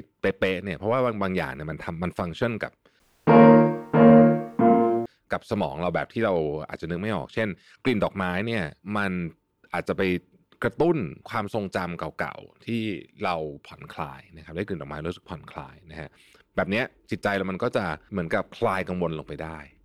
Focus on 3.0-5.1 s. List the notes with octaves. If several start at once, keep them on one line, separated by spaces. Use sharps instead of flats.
D#3 A#3 F4 A#4 C#5
D#3 A#3 F4 A#4 C#5
A#2 A#3 F4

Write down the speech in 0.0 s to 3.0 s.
เป๊ะๆเนี่ยเพราะว่าบางบางอย่างเนี่ยมันทำมันฟังก์ชันกับ